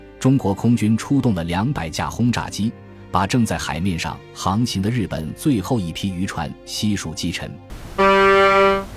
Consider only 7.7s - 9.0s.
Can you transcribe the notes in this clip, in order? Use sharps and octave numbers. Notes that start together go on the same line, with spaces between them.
G3